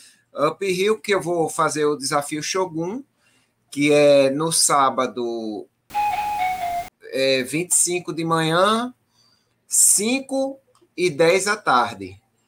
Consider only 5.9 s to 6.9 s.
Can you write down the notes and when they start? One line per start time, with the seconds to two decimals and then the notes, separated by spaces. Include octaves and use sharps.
5.94 G#5
6.12 F#5
6.16 G#5
6.38 F#5
6.60 F5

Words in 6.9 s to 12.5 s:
é, 25 de manhã, 5 e 10 da tarde.